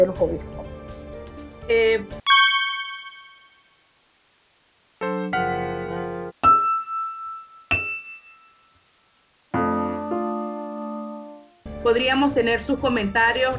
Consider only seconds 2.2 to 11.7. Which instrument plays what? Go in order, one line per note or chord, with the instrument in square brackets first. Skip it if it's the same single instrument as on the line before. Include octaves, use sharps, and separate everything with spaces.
[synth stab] C#6 G6
[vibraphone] F#3 D4 [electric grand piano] A4 C5
[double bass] F#1 F3 [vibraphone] G#4 A#4 G5 [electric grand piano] F#5 F6 B6
[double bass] F3
[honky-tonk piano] E6
E7
[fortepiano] F2 [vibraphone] A3 D#6 [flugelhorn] D4
[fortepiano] F4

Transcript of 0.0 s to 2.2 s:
los obispos. Eh,